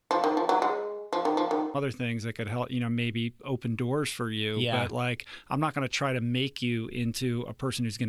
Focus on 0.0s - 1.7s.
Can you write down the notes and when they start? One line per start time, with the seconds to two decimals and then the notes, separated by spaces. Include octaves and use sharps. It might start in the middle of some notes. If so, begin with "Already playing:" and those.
0.11 F3
0.24 D#3
0.37 F3
0.49 F#3
0.62 G#3
1.13 F3
1.25 D#3
1.37 F3
1.51 D#3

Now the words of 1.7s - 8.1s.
other things that could help, you know, maybe open doors for you. Yeah. But like I'm not going to try to make you into a person who's going